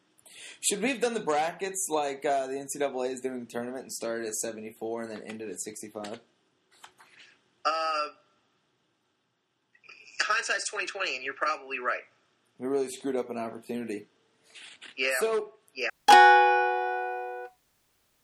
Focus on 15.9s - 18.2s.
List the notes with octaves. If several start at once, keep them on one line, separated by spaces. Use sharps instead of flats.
F#4 B4 G#5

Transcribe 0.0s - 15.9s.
Should we have done the brackets like uh, the NCAA is doing the tournament and started at seventy four and then ended at sixty five? Uh, hindsight's twenty twenty, and you're probably right. We really screwed up an opportunity. Yeah. So yeah.